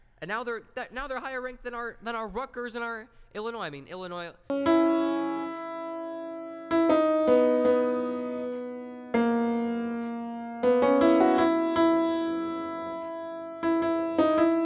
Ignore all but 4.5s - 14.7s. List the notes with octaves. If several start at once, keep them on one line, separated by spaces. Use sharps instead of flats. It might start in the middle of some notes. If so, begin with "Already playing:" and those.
Already playing: C#4
E4
E4
D#4
B3
B3
A#3
B3
C#4
E4
F#4
E4
E4
E4
E4
D#4
E4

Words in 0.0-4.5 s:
And now they're that, now they're higher ranked than our than our Rutgers and our Illinois. I mean, Illinois.